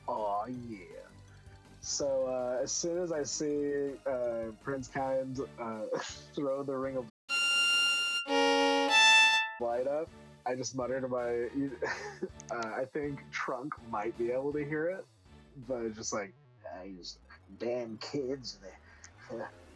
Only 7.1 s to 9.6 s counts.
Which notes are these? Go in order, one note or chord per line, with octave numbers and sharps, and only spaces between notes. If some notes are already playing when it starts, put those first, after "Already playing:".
F6
C#4 A#4
E5 A5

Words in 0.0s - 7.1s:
Oh yeah. So uh, as soon as I see uh, Prince Kind uh, throw the ring of